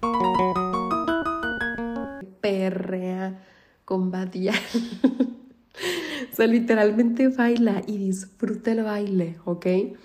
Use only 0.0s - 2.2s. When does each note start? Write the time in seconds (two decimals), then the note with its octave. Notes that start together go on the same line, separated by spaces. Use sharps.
0.03 A#3 C#6
0.14 B5
0.20 F#3 A#5
0.34 F#3 B5
0.56 F#3 D#6
0.73 A#3 C#6
0.91 E4 D#6
1.08 E4 F#6
1.25 E4 D#6
1.43 A#3 F#6
1.61 A#3 G#6
1.78 A#3
1.96 C#4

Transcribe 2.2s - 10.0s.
perrea combatía. o sea, literalmente baila y disfruta el baile, ¿ok?